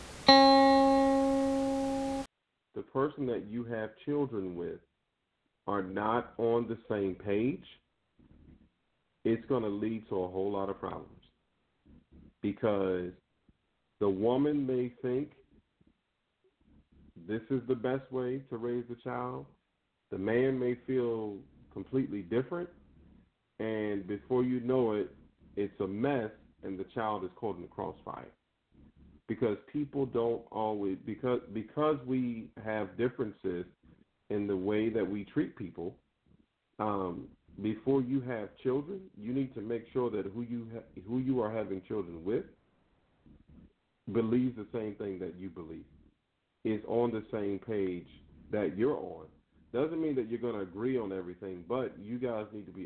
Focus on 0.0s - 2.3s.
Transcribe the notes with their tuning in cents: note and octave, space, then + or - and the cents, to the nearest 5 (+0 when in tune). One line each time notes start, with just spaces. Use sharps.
C#4 -35